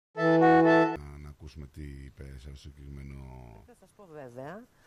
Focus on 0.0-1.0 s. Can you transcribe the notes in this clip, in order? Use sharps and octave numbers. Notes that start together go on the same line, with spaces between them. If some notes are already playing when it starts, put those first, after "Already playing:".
E3 A4 E5 A5
F#4
A4 E5 A5